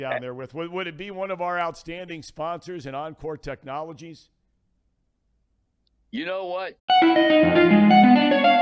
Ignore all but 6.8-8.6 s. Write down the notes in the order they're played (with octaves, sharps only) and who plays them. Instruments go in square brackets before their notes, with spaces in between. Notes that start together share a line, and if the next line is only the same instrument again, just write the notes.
[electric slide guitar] F#5
E4
D#5
D#4
F2
F4
G#3
F#5
B3
D4
C#5
F5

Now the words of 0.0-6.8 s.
down there with? Would, would it be one of our outstanding sponsors in Encore Technologies? You know what?